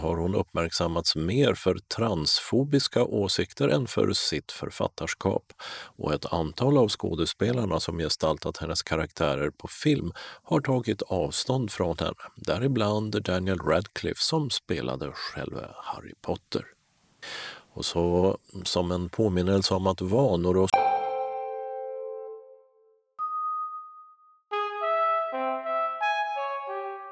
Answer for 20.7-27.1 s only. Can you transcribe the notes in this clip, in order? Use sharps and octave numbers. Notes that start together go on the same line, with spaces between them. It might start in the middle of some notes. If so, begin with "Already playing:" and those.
A4 C5 G5
D#6
G#4
E5
C4
E5
G#5
C#5
G4